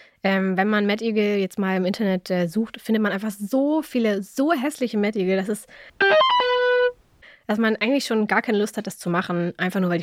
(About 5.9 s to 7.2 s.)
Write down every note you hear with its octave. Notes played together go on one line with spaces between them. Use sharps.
G4
D#5
C6
B5
B4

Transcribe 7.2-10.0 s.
dass man eigentlich schon gar keine Lust hat, das zu machen, einfach nur weil die